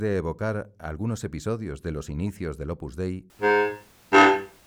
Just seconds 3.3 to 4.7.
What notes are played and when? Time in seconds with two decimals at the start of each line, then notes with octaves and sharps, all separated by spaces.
3.42 G#2
4.13 G2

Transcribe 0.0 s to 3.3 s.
de evocar algunos episodios de los inicios del Opus Dei,